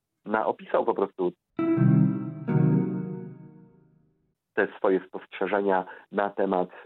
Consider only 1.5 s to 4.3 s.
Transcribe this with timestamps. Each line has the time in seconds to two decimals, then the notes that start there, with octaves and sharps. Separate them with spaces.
1.59 E4
1.77 C3 D#3 G3
2.48 C3 D#3 F#3 A#3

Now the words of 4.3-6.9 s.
te swoje spostrzeżenia na temat